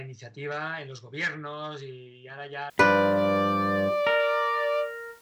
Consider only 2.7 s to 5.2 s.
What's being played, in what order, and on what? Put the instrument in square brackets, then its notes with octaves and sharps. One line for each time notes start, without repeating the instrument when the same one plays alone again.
[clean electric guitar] G2 F3 [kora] B4 [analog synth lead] D5
[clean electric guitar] A#4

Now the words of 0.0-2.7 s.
iniciativa en los gobiernos y ahora ya